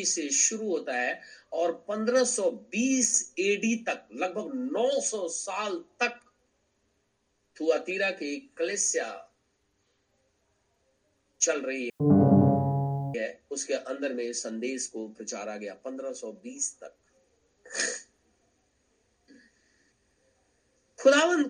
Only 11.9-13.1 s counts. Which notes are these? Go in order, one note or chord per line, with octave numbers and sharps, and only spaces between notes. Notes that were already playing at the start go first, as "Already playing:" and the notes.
D3
G2
C#3
G2
C#3